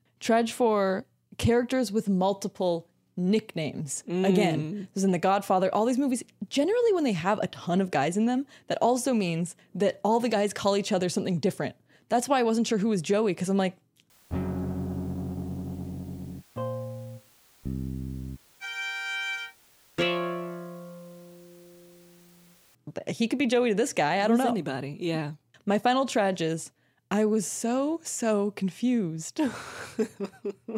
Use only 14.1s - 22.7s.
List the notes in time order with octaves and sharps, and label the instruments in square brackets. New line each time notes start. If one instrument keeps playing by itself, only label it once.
[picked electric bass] F1 F2 C#3 F#3
[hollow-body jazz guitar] A#2 C5
[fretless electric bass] C2
[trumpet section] A#4 G5
[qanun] F3 C#5 D5 E5